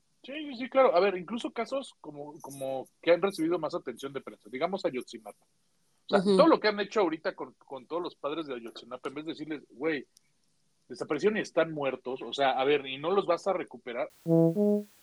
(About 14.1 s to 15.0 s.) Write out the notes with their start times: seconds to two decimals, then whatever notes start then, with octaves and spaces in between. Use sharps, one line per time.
14.27 E3
14.56 G#3